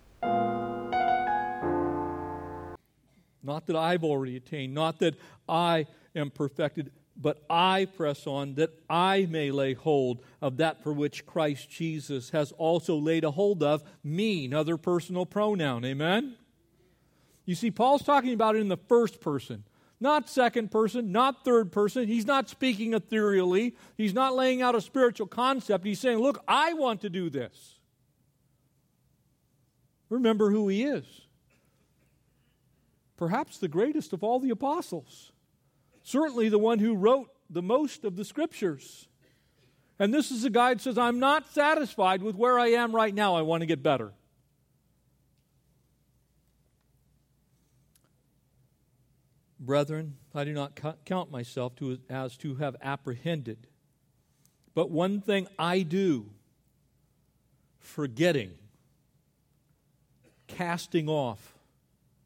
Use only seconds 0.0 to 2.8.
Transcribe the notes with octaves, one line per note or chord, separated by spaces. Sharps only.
A#2 G#3 B3 F5
F#5
F5
F#5
G#5
F2 D3 F3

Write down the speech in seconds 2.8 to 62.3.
Not that I've already attained, not that I am perfected, but I press on that I may lay hold of that for which Christ Jesus has also laid a hold of me, another personal pronoun. Amen? You see, Paul's talking about it in the first person, not second person, not third person. He's not speaking ethereally, he's not laying out a spiritual concept. He's saying, Look, I want to do this. Remember who he is. Perhaps the greatest of all the apostles certainly the one who wrote the most of the scriptures. And this is a guy that says, I'm not satisfied with where I am right now. I want to get better. Brethren, I do not count myself to, as to have apprehended. But one thing I do, forgetting, casting off,